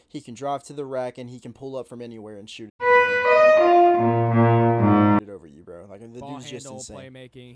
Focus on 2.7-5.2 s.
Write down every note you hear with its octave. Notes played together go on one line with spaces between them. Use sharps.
B4
D#5
F4
A#2
A#2
G#2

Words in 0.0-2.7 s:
He can drive to the rack and he can pull up from anywhere and shoot